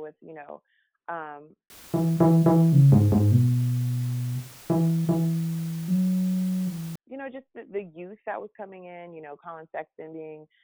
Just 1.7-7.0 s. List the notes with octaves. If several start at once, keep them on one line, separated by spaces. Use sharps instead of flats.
E3
E3
E3
C#3
G#2
G#2
B2
E3
E3
F#3
E3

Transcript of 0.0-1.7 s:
with, you know, um,